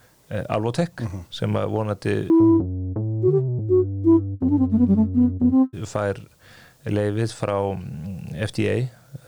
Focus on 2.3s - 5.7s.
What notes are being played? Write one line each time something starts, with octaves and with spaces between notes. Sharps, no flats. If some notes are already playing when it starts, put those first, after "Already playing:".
Already playing: E4
A2
G2
F#2
A2
F#4
D3 G4
C3
B2
A2
G2 F#4
E4
F#2 C4
G2 D4
C4
F#2
A3
B3
G3
A3
B3
F#2 B3
C4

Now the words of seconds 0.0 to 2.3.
eh, Alvotech sem að vonandi